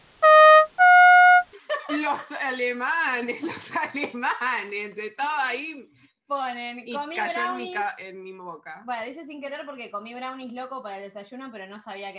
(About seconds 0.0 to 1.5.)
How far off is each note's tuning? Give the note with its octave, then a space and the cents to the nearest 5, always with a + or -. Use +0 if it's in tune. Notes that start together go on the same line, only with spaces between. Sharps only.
D#5 -5
F#5 -45